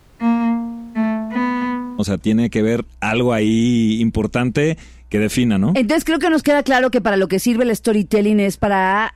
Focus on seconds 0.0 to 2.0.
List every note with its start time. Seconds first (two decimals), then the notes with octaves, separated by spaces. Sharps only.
0.20 A#3
0.95 A3
1.32 B3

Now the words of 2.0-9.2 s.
O sea, tiene que ver algo ahí importante que defina, ¿no? Entonces creo que nos queda claro que para lo que sirve el storytelling es para